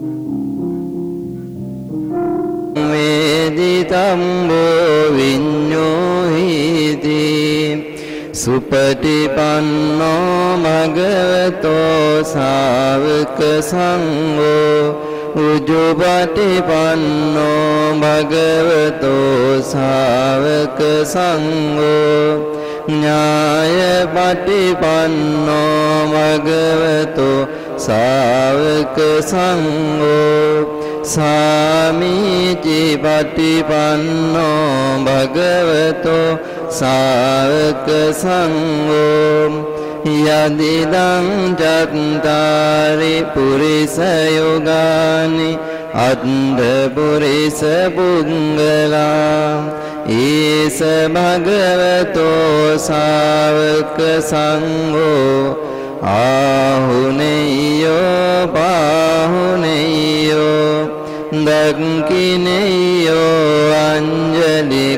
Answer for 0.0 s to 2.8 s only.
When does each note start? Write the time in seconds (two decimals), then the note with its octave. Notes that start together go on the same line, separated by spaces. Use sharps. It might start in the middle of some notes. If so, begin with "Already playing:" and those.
Already playing: C3 D#3
0.25 C#2
0.57 F3
0.90 F3
1.23 C2
1.56 C2
1.89 D#3
2.10 F4
2.20 D#3
2.32 F#4